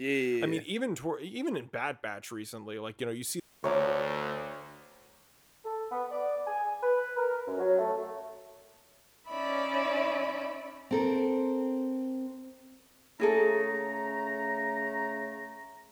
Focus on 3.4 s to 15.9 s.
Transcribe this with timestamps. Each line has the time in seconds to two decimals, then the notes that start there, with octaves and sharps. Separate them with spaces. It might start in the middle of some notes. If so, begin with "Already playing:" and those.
3.64 D2 C#5 A#5 D6
5.65 A4
5.91 B3
6.10 D5
6.46 G#5
6.82 B4
7.17 A#4
7.47 F#2
7.58 F#3
7.79 A3
9.28 C#4 D#4 D5 E5 B5
10.91 C4 A4 A#4
13.20 C#3 A3 E4 G#4 A4 A#5